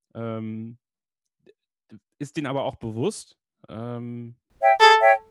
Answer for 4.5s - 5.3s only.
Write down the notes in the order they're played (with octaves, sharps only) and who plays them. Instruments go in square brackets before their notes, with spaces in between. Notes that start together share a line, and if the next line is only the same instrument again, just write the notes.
[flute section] C#5 E5 G5
[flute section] G#4 [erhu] A4
[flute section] C#5 E5 G5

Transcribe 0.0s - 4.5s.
Ähm, ist denen aber auch bewusst. Ähm,